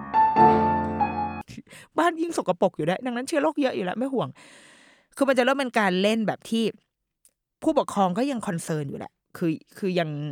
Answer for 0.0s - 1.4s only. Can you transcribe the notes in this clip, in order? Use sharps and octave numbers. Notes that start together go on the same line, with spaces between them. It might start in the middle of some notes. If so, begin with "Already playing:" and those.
Already playing: C#2
A5
F2 D3 F3 A3 A5
G#5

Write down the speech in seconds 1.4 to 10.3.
บ้านยิ่งสกปรกอยู่ได้ดังนั้นเชื้อโรคเยอะอยู่แล้วไม่ห่วงคือมันจะเริ่มเป็นการเล่นแบบที่ผู้ปกครองก็ยังคอนเซิร์นอยู่แหละคือคือยัง